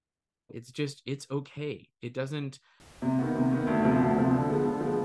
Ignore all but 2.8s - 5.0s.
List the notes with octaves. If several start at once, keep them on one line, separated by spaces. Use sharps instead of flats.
C3
D#3 B3
C3
D#3 B3
D2
C3 F3 B3
D2
C3 F3 B3
D3
F3 G#3 B3
D3
F3 G#3 B3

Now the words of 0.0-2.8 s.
it's just it's okay it doesn't